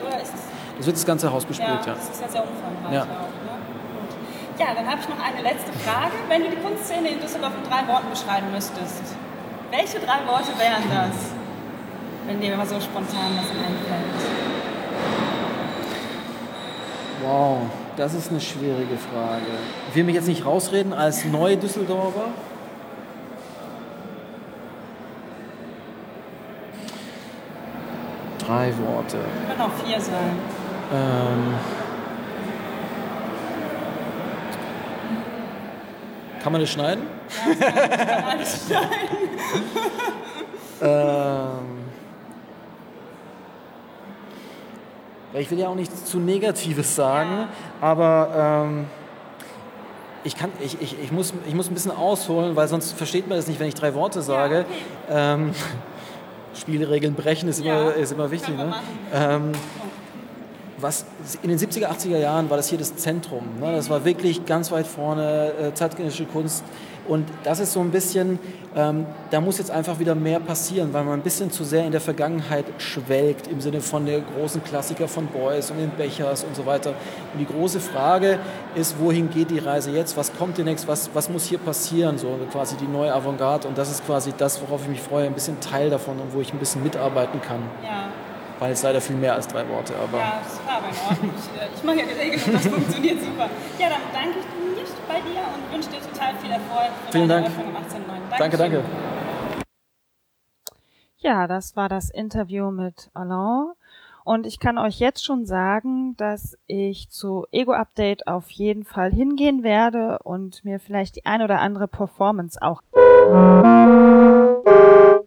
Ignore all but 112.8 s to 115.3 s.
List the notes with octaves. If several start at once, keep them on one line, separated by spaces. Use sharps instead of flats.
G#2 B4
F#3
A#3 F4
B3
G#3 G4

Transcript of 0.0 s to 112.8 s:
oder ist es... Das wird das ganze Haus bespielt, ja. ja. Das ist ja sehr umfangreich ja. auch. Ne? Ja, dann habe ich noch eine letzte Frage. Wenn du die Kunstszene in Düsseldorf in drei Worten beschreiben müsstest, welche drei Worte wären das, wenn dir mal so spontan was einfällt? Wow, das ist eine schwierige Frage. Ich will mich jetzt nicht rausreden als Neu-Düsseldorfer. Drei Worte. Können auch vier sein. Ähm, kann man das schneiden? Ja, kann man alles schneiden. ähm, ich will ja auch nichts zu Negatives sagen, aber ähm, ich, kann, ich, ich, ich, muss, ich muss ein bisschen ausholen, weil sonst versteht man das nicht, wenn ich drei Worte sage. Ja, okay. ähm, Spielregeln brechen ist immer, ja, ist immer wichtig. Ne? Ähm, was in den 70er, 80er Jahren war das hier das Zentrum. Ne? Das war wirklich ganz weit vorne, äh, zeitgenössische Kunst Und das ist so ein bisschen, ähm, da muss jetzt einfach wieder mehr passieren, weil man ein bisschen zu sehr in der Vergangenheit schwelgt, im Sinne von der großen Klassiker von Beuys und den Bechers und so weiter. Und die große Frage ist, wohin geht die Reise jetzt? Was kommt demnächst? Was, was muss hier passieren? So quasi die neue Avantgarde. Und das ist quasi das, worauf ich mich freue, ein bisschen Teil davon und wo ich ein bisschen mitarbeiten kann. Ja. Weil es leider viel mehr als drei Worte. Aber ja, das war aber in Ordnung. Ich, äh, ich mache ja die Regeln das funktioniert super. Ja, dann danke ich dir bei dir und wünsche dir total viel Erfolg für Vielen Dank. Danke, danke. Ja, das war das Interview mit Alain. Und ich kann euch jetzt schon sagen, dass ich zu Ego Update auf jeden Fall hingehen werde und mir vielleicht die ein oder andere Performance auch